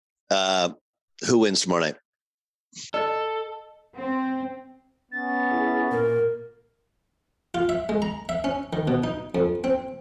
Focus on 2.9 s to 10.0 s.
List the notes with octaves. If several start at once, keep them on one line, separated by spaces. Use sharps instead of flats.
A4 D#5
C4
B3 C#4 A6
E4 G#4
A#2 A#4
F4
E5
G#3
A#5
E5
C#4
D#3
B2
D#4
F2
C4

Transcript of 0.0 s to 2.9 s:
uh, who wins tomorrow night